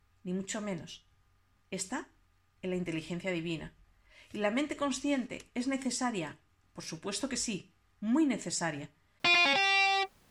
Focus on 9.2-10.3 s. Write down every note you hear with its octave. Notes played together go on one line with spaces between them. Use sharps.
F4
F4
C#4
G4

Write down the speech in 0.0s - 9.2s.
ni mucho menos. Está en la inteligencia divina. ¿Y la mente consciente es necesaria? Por supuesto que sí, muy necesaria,